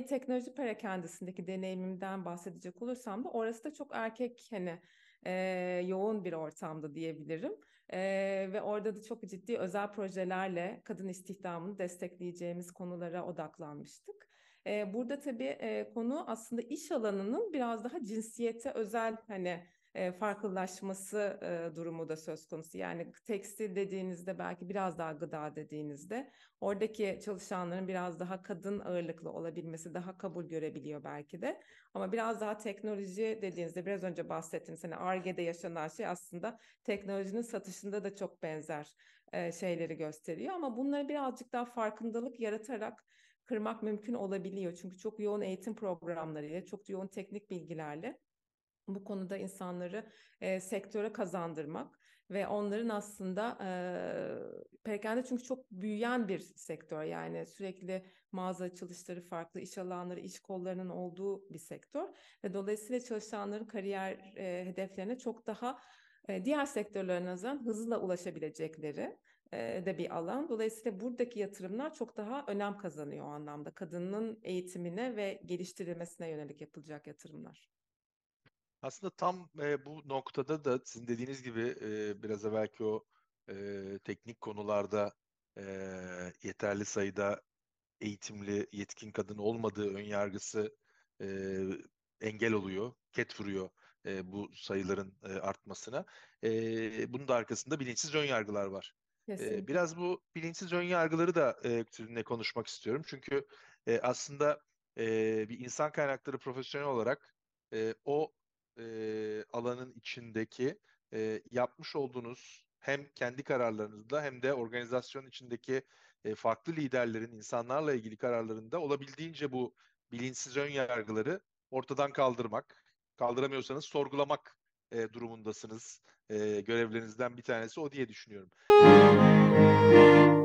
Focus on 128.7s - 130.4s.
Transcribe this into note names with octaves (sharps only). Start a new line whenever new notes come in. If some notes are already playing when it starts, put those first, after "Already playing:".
Already playing: G#4
G#2 D#3 G3 D4 F4
D#3 G#3 C4
G#2 D#3 G#3 A#4
D#3 G#3 D4 F4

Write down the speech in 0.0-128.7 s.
teknoloji perakendesindeki deneyimimden bahsedecek olursam da orası da çok erkek hani yoğun bir ortamda diyebilirim. Ve orada da çok ciddi özel projelerle kadın istihdamını destekleyeceğimiz konulara odaklanmıştık. Burada tabii konu aslında iş alanının biraz daha cinsiyete özel hani e, farklılaşması e, durumu da söz konusu. Yani tekstil dediğinizde belki biraz daha gıda dediğinizde oradaki çalışanların biraz daha kadın ağırlıklı olabilmesi daha kabul görebiliyor belki de. Ama biraz daha teknoloji dediğinizde biraz önce bahsettiğiniz hani ARGE'de yaşanan şey aslında teknolojinin satışında da çok benzer e, şeyleri gösteriyor. Ama bunları birazcık daha farkındalık yaratarak kırmak mümkün olabiliyor. Çünkü çok yoğun eğitim programlarıyla, çok yoğun teknik bilgilerle bu konuda insanları e, sektöre kazandırmak ve onların aslında e, perakende çünkü çok büyüyen bir sektör yani sürekli mağaza açılışları farklı iş alanları iş kollarının olduğu bir sektör ve dolayısıyla çalışanların kariyer e, hedeflerine çok daha e, diğer sektörlere nazaran hızla ulaşabilecekleri e, de bir alan. Dolayısıyla buradaki yatırımlar çok daha önem kazanıyor o anlamda. Kadının eğitimine ve geliştirilmesine yönelik yapılacak yatırımlar. Aslında tam e, bu noktada da sizin dediğiniz gibi e, biraz evvelki o e, teknik konularda e, yeterli sayıda eğitimli, yetkin kadın olmadığı ön yargısı e, engel oluyor, ket vuruyor e, bu sayıların e, artmasına. E, bunun da arkasında bilinçsiz ön yargılar var. E, Kesinlikle. biraz bu bilinçsiz ön yargıları da e, sizinle konuşmak istiyorum. Çünkü e, aslında e, bir insan kaynakları profesyonel olarak e, o e, alanın içindeki e, yapmış olduğunuz hem kendi kararlarınızda hem de organizasyon içindeki e, farklı liderlerin insanlarla ilgili kararlarında olabildiğince bu bilinçsiz ön yargıları ortadan kaldırmak, kaldıramıyorsanız sorgulamak e, durumundasınız. E, görevlerinizden bir tanesi o diye düşünüyorum.